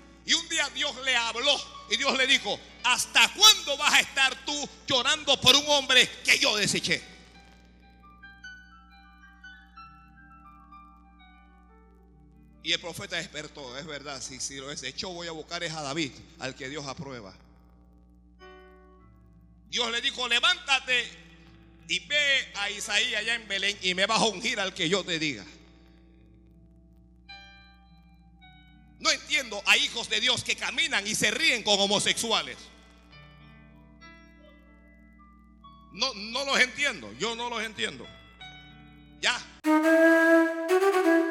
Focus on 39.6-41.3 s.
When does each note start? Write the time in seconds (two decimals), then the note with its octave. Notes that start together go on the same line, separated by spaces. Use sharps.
39.65 D#4
39.83 E4
40.69 F#4
40.81 G4
40.92 F#4
41.04 E4